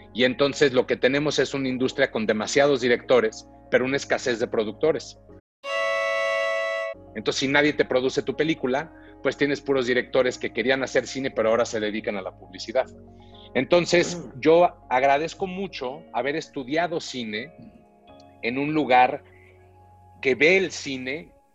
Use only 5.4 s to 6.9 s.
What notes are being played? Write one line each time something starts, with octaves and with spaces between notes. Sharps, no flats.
C#5 E5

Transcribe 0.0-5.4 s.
Y entonces lo que tenemos es una industria con demasiados directores, pero una escasez de productores.